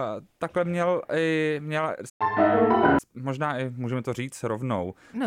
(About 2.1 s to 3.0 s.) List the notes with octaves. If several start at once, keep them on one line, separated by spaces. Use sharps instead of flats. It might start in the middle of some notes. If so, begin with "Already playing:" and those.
A5 C6 A6
G#2 E4 D#5 F#5 E6
A3 A#3
F4 G4 F#5 B5
E2 C#3 E4 B5 F#6